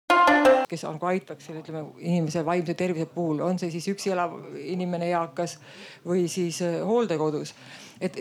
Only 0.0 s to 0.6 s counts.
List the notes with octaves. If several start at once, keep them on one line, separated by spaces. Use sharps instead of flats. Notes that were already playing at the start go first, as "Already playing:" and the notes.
F4
D4
C4